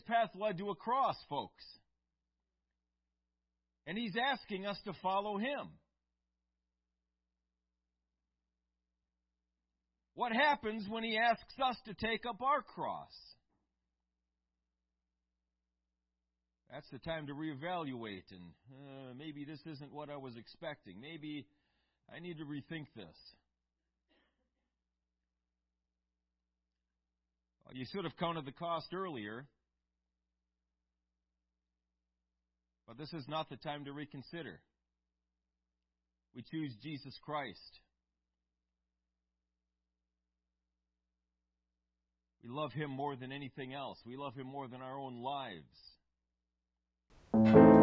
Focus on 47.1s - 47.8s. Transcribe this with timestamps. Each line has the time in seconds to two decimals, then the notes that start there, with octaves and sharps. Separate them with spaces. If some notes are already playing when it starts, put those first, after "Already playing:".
47.34 A2
47.53 E3 A3 C4 D#4